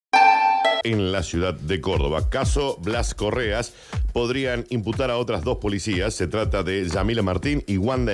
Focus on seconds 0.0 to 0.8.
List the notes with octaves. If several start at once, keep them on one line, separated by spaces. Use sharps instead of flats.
G5 A5
E5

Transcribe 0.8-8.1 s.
en la ciudad de Córdoba. Caso Blas Correas, podrían imputar a otras dos policías. Se trata de Yamila Martín y Wanda